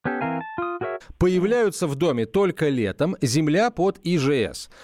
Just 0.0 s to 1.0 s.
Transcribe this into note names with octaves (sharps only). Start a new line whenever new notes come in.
B3 C#4 G4 A4
E3 C4 A#4 F5 G#5
A5
F4 D#6
F#4 G#4 A#4 C#5 E5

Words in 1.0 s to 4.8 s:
появляются в доме только летом, земля под ИЖС.